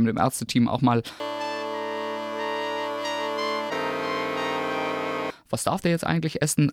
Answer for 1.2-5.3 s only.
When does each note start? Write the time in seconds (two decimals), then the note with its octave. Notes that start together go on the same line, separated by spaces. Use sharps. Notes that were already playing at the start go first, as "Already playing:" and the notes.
Already playing: A2 A3 D4
1.40 A5
1.73 A#5
2.39 A#5
3.04 A#5
3.37 C6
3.70 G2 D#3 A3 C4 D#4 A#5
4.02 C6
4.36 A#5
4.69 G5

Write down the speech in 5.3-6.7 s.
was darf der jetzt eigentlich essen?